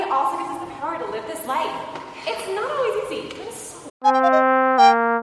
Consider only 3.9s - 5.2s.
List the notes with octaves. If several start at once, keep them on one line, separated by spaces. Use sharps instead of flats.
C4 G#5
G5
F5
D#5
A#3 G5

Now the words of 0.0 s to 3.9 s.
also gives us the power to live this life. It's not always easy, but it's so